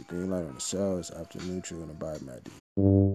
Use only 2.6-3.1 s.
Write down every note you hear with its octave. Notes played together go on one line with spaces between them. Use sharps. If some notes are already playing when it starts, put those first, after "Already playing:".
G2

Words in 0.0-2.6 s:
The green light on the sell is after neutral and the buy MACD.